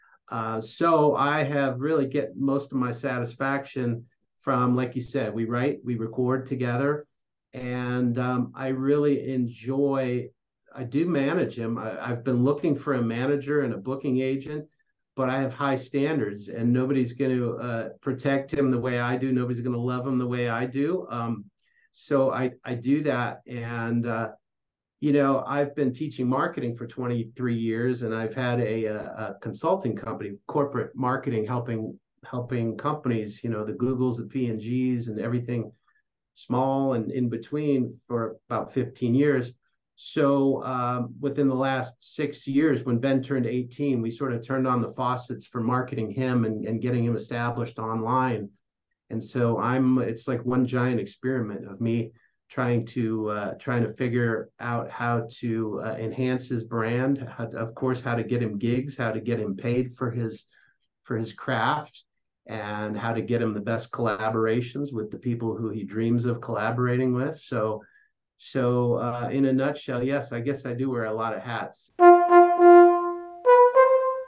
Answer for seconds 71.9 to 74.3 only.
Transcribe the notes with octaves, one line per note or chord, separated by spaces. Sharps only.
F4
F4
F4
B4
C5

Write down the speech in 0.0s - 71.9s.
Uh, so I have really get most of my satisfaction from, like you said, we write, we record together. And um, I really enjoy, I do manage him. I, have been looking for a manager and a booking agent, but I have high standards and nobody's going to uh, protect him the way I do. Nobody's going to love him the way I do. Um, so I, I do that. And, uh, you know, I've been teaching marketing for 23 years and I've had a, a, consulting company, corporate marketing, helping helping companies, you know, the Googles, the P&Gs and everything small and in between for about 15 years. So um, within the last six years, when Ben turned 18, we sort of turned on the faucets for marketing him and, and getting him established online. And so I'm it's like one giant experiment of me trying to uh, trying to figure out how to uh, enhance his brand, to, of course, how to get him gigs, how to get him paid for his for his craft, and how to get him the best collaborations with the people who he dreams of collaborating with. So, so uh, in a nutshell, yes, I guess I do wear a lot of hats